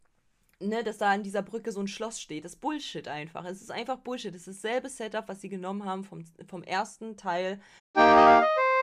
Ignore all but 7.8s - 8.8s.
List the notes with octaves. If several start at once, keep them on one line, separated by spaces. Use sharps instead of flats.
A#3 D#4 G4 G5
D#5
F5
D#5
C5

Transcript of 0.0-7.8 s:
ne, dass da an dieser Brücke so ein Schloss steht. Das ist Bullshit einfach. Es ist einfach Bullshit. Es ist dasselbe Setup, was sie genommen haben vom, vom ersten Teil,